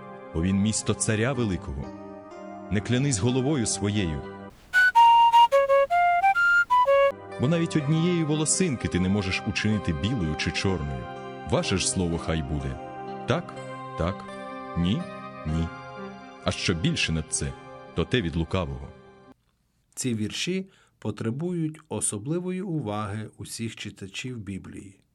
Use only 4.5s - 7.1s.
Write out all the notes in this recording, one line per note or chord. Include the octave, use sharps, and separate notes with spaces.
F#6
A#5
A#5
C#5
C#5
F5
G5
F6
B5
C#5